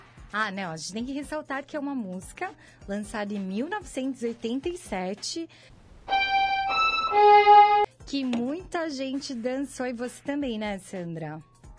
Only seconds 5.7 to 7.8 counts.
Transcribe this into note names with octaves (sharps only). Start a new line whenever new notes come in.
G5
E6
G#4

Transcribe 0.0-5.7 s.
Ah, não, a gente tem que ressaltar que é uma música lançada em 1987,